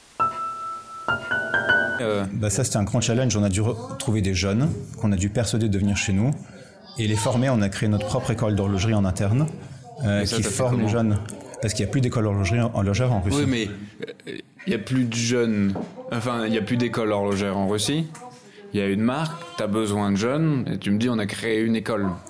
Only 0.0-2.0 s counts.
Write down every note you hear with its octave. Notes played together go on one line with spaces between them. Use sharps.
E6
F6
F#6
G6
F#6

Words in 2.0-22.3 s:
Euh. Bah ça, c'était un grand challenge. On a dû trouver des jeunes qu'on a dû persuader de venir chez nous et les former. On a créé notre propre école d'horlogerie en interne euh, qui forme les jeunes. Parce qu'il n'y a plus d'école horlogère en Russie. Oui, mais il n'y a plus de jeunes. Enfin, il n'y a plus d'école horlogère en Russie il y a une marque, tu as besoin de jeunes, et tu me dis on a créé une école.